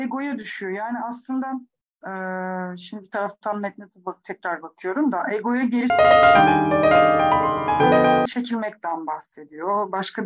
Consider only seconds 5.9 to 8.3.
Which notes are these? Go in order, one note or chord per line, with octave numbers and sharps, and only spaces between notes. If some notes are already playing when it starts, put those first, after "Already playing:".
Already playing: F5
D#5
F5
D#5
F5
D#3 G3 D4 G5
G#5
D5
D#5
F5
D#5
G5
B5
C6
G#5
D3 F3 B3 G5
D#5
G5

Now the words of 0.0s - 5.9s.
egoya düşüyor. Yani aslında şimdi bir taraftan metne tekrar bakıyorum da egoya geri